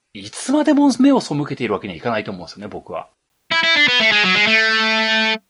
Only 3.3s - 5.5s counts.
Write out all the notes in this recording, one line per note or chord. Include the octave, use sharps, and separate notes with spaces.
E4
E4
D4
B3
A3
G#3
F#3
G#3
A3